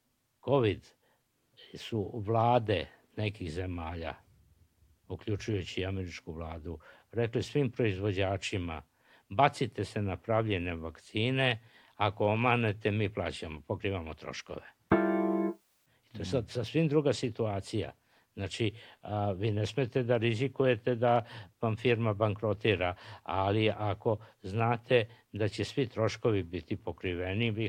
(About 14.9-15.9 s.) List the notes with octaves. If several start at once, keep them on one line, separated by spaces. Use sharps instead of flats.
G3 E4 F4 A4 G5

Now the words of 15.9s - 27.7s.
I to je sad sasvim druga situacija. Znači, a, vi ne smete da rizikujete da vam firma bankrotira, ali ako znate da će svi troškovi biti pokriveni, vi